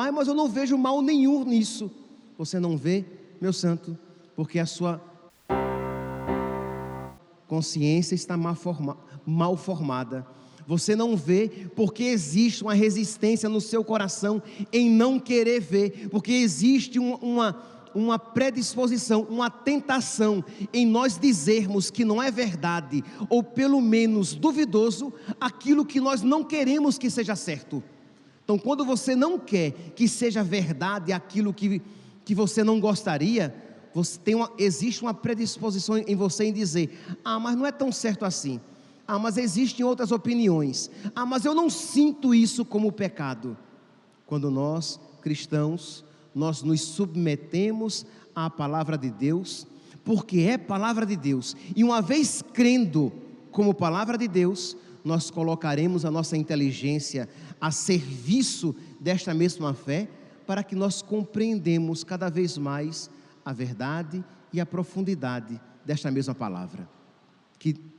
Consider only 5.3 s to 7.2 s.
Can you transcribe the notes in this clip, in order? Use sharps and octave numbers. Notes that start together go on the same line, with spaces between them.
C2 C3 G3 C4 G4
C2 C3 G3 C4 G4